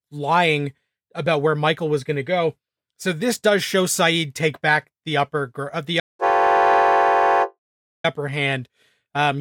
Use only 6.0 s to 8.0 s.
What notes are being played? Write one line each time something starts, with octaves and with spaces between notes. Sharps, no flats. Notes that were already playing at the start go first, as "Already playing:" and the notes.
F4 G4 A4 B4 C#5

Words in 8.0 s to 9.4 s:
upper hand, um,